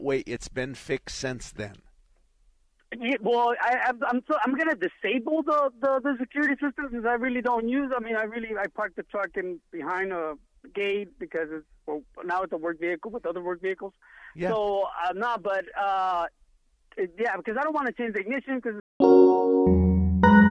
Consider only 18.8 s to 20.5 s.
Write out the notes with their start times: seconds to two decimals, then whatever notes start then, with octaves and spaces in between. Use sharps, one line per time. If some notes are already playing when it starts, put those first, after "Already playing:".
19.00 C#4 F#4 A#4
19.66 E2 F#3
20.23 F#2 G#3 B4 A#5 F#6 A#6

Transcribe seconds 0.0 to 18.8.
way. It's been fixed since then. Yeah, well, I, I'm so, I'm gonna disable the, the the security system because I really don't use. I mean, I really I parked the truck in behind a gate because it's well, now it's a work vehicle with other work vehicles. Yeah. So I'm not, but uh, it, yeah, because I don't want to change the ignition because